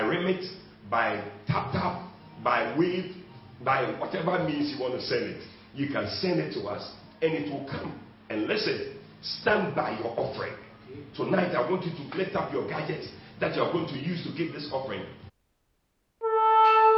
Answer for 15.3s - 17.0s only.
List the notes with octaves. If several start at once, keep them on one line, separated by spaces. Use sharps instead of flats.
A4
A5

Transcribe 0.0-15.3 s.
Remit, by Tap Tap, by Wave, by whatever means you want to send it. You can send it to us and it will come. And listen, stand by your offering. Tonight, I want you to lift up your gadget that you are going to use to give this offering.